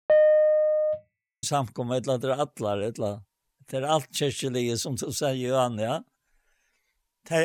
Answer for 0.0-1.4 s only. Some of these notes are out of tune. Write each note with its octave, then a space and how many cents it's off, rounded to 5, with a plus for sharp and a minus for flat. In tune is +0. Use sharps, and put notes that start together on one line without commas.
D#5 -25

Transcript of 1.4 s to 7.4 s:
samkom, etla det er atlar, det er alt kyrkjelige som du sier Johan, ja. Det